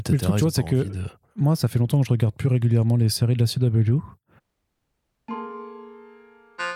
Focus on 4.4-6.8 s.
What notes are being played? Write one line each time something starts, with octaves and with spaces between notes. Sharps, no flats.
A#3 G#4 A4 A5 C6
F3 F#6